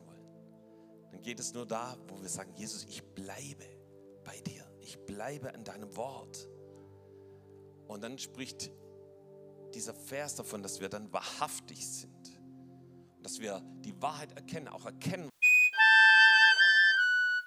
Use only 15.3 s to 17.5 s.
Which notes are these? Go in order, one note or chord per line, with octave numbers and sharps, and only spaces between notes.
D#7
A5 G6
A6
F#6